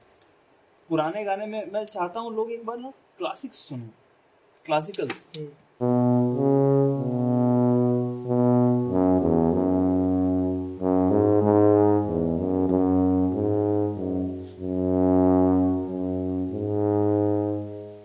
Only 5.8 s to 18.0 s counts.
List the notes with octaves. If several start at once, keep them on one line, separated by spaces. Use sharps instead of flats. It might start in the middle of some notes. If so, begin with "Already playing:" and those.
Already playing: B2
C#3
B2
B2
F#2
E2
F#2
F#2
G#2
G#2
E2
F#2
F#2
G#2
F#2
F#2
F#2
G#2